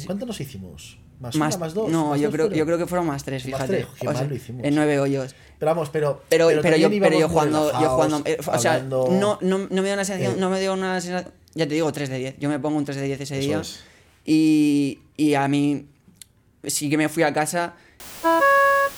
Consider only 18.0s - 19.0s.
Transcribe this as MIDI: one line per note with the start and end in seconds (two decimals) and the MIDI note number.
18.24 18.39 64
18.40 18.86 73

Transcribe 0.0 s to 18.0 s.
¿Cuánto nos hicimos? ¿Más, Más, una, más dos? No, ¿Más yo dos creo, fueron? yo creo que fueron más tres, Más fíjate. tres, qué O sea, mal lo hicimos. En nueve hoyos. Pero vamos, pero. Pero, pero, yo, pero yo íbamos muy jugando, yo jugando, eh, o sea, no, no, no me da una sensación, Eh. no me dio una sensación, ya te digo, 3 de 10, yo me pongo un 3 de 10 ese Eso día es. y, y a mí sí que me fui a casa